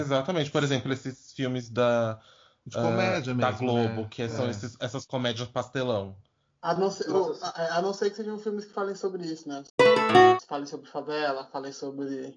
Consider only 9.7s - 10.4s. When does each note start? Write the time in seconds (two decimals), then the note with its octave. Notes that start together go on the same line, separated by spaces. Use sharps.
9.79 B4
9.85 A3
9.96 A4
10.09 A2
10.15 F#4